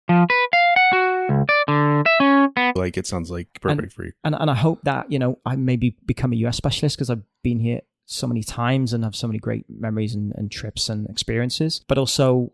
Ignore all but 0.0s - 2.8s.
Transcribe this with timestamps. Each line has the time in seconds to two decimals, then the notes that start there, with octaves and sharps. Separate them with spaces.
0.09 F3
0.30 B4
0.53 F5
0.76 F#5
0.93 F#4
1.29 C#2
1.49 D5
1.68 D3
2.06 E5
2.20 C#4
2.57 B3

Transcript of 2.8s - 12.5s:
like it sounds like perfect for you. and and I hope that you know I maybe become a US specialist because I've been here so many times and have so many great memories and, and trips and experiences. But also